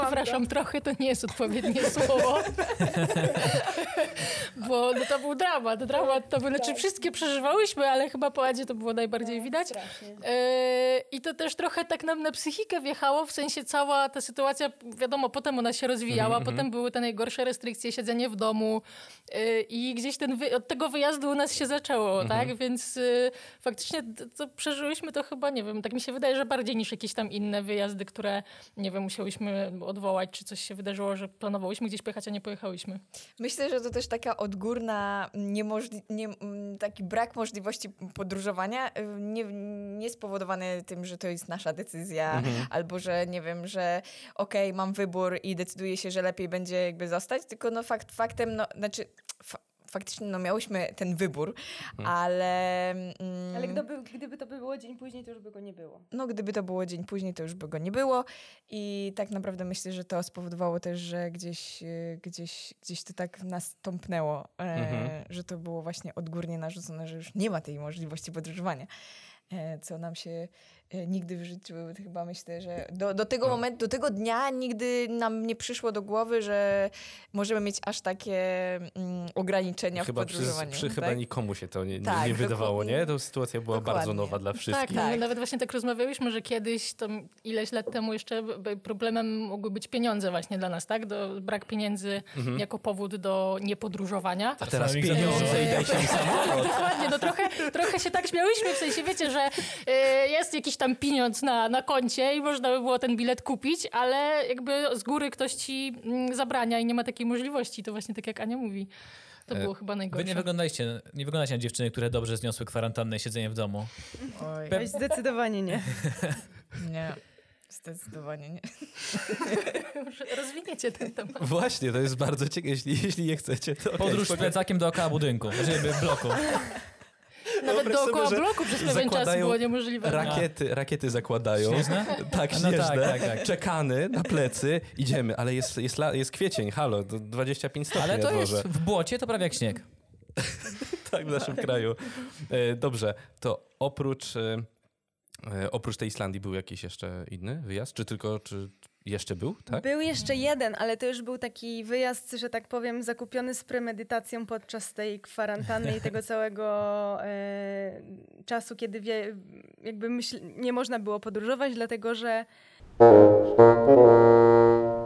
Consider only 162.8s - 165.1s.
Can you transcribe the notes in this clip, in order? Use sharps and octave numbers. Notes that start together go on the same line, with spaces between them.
A#2
G#2
A#2
C#3
B2
A#2